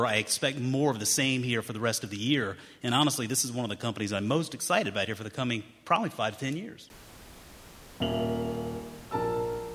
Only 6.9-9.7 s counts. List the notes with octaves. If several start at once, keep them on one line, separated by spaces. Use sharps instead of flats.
D#1 A#3 E5 F7 F#7
A#1 A#4 A5 E6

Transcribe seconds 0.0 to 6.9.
I expect more of the same here for the rest of the year. And honestly, this is one of the companies I'm most excited about here for the coming probably five to ten years.